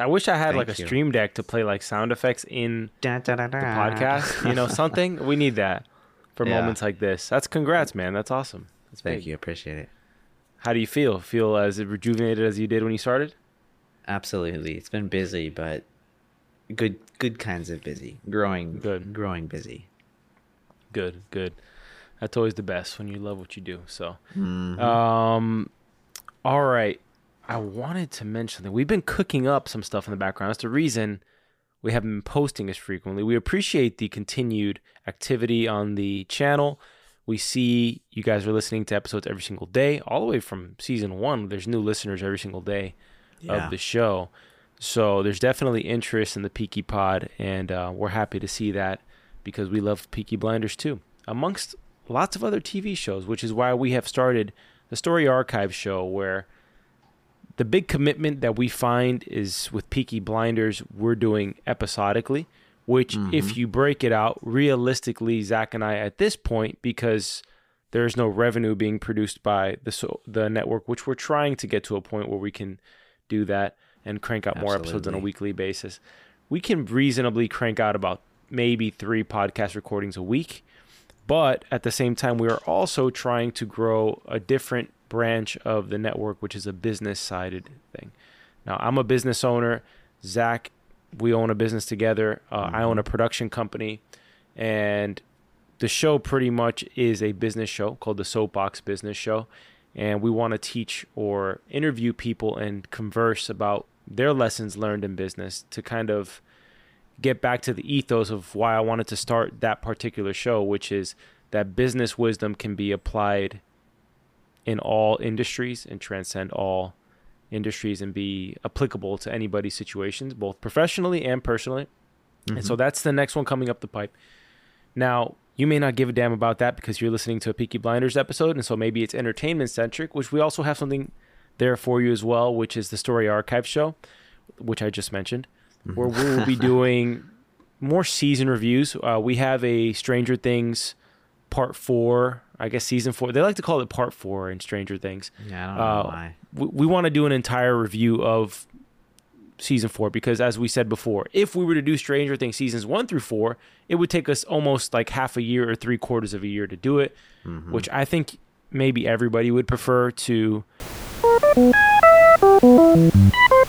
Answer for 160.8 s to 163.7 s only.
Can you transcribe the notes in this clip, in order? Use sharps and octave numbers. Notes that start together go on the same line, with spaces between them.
A#4
D5
B3
G#5
E5
G4
B3
E4
E3
G2
B5
C5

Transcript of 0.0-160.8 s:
I wish I had like a you. stream deck to play like sound effects in da, da, da. the podcast. You know, something we need that for Yeah. moments like this. That's congrats, man. That's awesome. That's Thank big. you. Appreciate it. How do you feel? Feel as rejuvenated as you did when you started? Absolutely. It's been busy, but good good kinds of busy. Growing Good. growing busy. Good, good. That's always the best when you love what you do. So, Mhm. um, all right. I wanted to mention that we've been cooking up some stuff in the background. That's the reason we haven't been posting as frequently. We appreciate the continued activity on the channel. We see you guys are listening to episodes every single day, all the way from season one. There's new listeners every single day Yeah. of the show. So there's definitely interest in the Peaky Pod, and uh, we're happy to see that because we love Peaky Blinders too, amongst lots of other TV shows, which is why we have started the Story Archive show, where the big commitment that we find is with Peaky Blinders, we're doing episodically, which, if mm-hmm. you break it out realistically, Zach and I at this point, because there is no revenue being produced by the so, the network, which we're trying to get to a point where we can do that and crank out more episodes on a weekly basis. We can reasonably crank out about maybe three podcast recordings a week. But at the same time, we are also trying to grow a different branch of the network, which is a business sided thing. Now, I'm a business owner. Zach, we own a business together. Uh, I own a production company. And the show pretty much is a business show called the Soapbox Business Show. And we want to teach or interview people and converse about their lessons learned in business to kind of get back to the ethos of why I wanted to start that particular show, which is that business wisdom can be applied in all industries and transcend all industries and be applicable to anybody's situations, both professionally and personally. And so that's the next one coming up the pipe. Now, you may not give a damn about that because you're listening to a Peaky Blinders episode, and so maybe it's entertainment centric, which we also have something there for you as well, which is the Story Archive show, which I just mentioned, where we will be doing more season reviews. Uh, we have a Stranger Things part four, I guess season four. They like to call it part four in Stranger Things Yeah, I don't know uh, why. we, we want to do an entire review of season four because as we said before if we were to do stranger things seasons one through four it would take us almost like half a year or three quarters of a year to do it which i think maybe everybody would prefer to